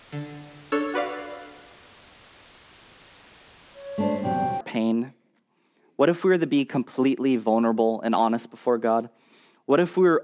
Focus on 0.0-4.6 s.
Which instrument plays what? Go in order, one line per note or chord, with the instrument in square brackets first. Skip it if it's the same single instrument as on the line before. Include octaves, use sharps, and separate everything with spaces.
[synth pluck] D3
D4 A4 C#5
F#4 B4 D5 F5
[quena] C#5
[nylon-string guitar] A3 D4 C5
[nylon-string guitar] E2 C3 F#3 [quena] G5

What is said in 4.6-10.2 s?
pain? What if we were to be completely vulnerable and honest before God? What if we were